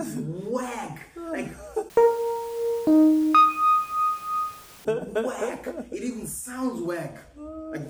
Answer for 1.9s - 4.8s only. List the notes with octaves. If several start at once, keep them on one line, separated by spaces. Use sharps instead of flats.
A#4
D#4
D#6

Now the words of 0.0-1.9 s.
It's whack. Like,